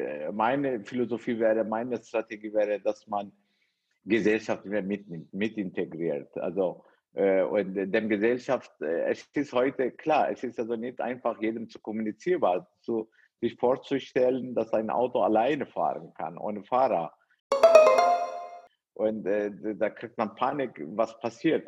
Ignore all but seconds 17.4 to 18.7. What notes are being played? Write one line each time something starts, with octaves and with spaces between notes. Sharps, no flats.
C#5
E5
D#5
C5
F5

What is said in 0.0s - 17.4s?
meine Philosophie wäre, meine Strategie wäre, dass man Gesellschaft mehr mitnimmt, mit integriert. Also, äh, und dem Gesellschaft, äh, es ist heute klar, es ist also nicht einfach jedem zu kommunizierbar, zu, sich vorzustellen, dass ein Auto alleine fahren kann, ohne Fahrer.